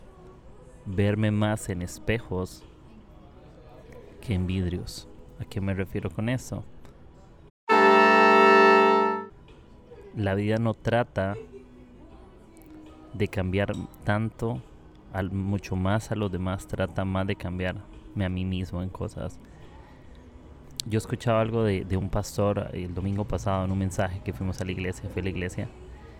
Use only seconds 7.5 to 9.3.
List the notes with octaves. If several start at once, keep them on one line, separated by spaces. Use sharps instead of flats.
G2 A3 G4 A4 A5 A#5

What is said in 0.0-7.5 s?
verme más en espejos que en vidrios. ¿A qué me refiero con eso?